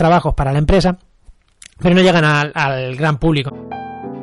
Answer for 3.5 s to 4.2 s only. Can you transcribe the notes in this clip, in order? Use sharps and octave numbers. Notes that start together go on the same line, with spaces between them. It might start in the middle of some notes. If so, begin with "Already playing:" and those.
Already playing: E2 B2 A3
G5
C#3 G3 B3